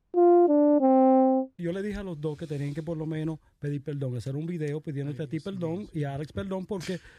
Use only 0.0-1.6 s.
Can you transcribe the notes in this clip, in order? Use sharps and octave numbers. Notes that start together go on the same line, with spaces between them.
F4
D4
C4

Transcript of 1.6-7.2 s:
Yo le dije a los dos que tenían que por lo menos pedir perdón, hacer un video pidiéndote a ti perdón y a Alex perdón porque